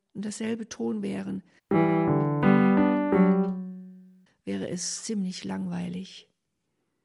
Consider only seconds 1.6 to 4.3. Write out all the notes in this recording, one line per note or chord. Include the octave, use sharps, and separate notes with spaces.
E3 G3
D3
G3 B3
D4
F#3 G3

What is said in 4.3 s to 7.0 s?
wäre es ziemlich langweilig.